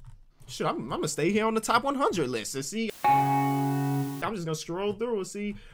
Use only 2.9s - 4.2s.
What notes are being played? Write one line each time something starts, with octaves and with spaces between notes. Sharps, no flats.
C#3 F#4 G#5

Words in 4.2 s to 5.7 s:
I'm just gonna scroll through and see